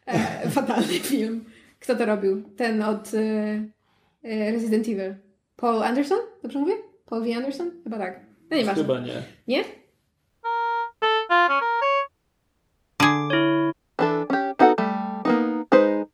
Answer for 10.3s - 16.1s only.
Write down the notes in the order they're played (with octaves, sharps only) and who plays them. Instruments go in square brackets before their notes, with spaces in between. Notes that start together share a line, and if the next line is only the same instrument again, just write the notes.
[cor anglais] A#4
A4
F4
C#4
A#4
C#5
[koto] D3 G#4 [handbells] D6
[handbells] E4 C#5
[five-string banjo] E3 D4 A4
C#4 G4
B3 D#4 F#4 A4 F#5
G3 A3
A#3 B3 D#4
G#3 D#4 B4 C5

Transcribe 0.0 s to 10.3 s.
Fatalny film. Kto to robił? Ten od e, Resident Evil. Paul Anderson? Dobrze mówię? Paul V. Anderson? Chyba tak. No nieważne. Chyba nie. Nie?